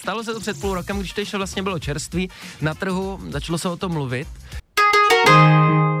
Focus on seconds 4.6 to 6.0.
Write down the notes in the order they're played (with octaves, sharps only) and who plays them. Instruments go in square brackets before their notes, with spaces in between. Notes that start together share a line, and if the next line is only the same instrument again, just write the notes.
[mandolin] G#4
G#4
F#4 A#4
[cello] D#3 [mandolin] G#4 C5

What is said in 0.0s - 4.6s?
Stalo se to před půl rokem, když to ještě vlastně bylo čerství na trhu, začalo se o tom mluvit.